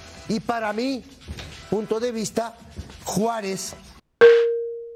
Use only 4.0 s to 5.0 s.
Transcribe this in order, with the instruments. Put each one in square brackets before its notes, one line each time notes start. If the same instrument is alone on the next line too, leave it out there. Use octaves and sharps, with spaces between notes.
[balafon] A#4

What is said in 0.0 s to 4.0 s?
Y para mí, punto de vista, Juárez